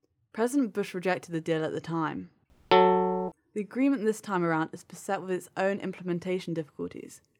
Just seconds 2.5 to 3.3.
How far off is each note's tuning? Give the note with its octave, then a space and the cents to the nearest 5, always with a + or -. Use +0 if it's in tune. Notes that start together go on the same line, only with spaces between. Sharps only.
F#3 +0 A4 +15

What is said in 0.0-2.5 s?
President Bush rejected the deal at the time.